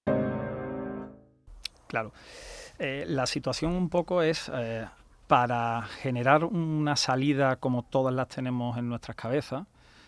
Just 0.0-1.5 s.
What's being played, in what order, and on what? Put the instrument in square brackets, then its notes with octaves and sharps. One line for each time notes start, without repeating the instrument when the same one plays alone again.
[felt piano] G#1 D2 C3 C5 C#5 D#5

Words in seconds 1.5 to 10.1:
Claro. la situación un poco es para generar una salida como todas las tenemos en nuestras cabezas,